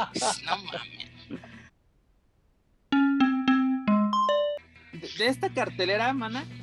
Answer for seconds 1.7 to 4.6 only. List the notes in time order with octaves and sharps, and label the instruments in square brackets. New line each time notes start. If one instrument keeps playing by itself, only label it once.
[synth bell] C#4
C4
C4
G#3
C6
D5